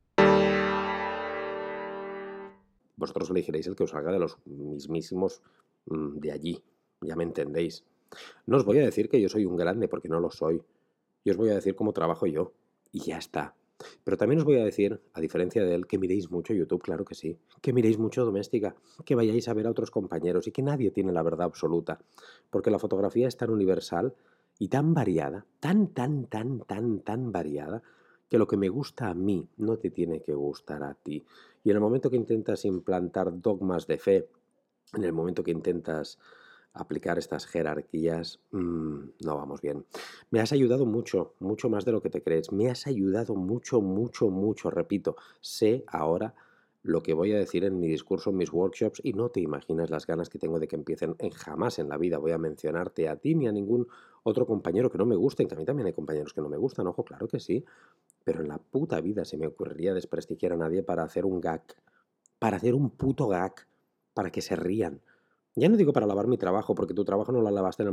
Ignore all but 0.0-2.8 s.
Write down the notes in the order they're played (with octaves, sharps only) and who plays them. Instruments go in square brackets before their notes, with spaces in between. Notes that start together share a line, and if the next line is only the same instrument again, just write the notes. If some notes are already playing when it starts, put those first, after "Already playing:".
[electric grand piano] D#2 G3 A4